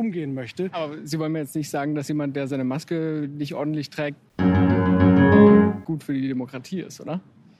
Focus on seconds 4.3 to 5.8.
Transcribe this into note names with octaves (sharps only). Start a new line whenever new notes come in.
F#2
F#2
F#2
F#2
F#2
C#3
G#3
F#2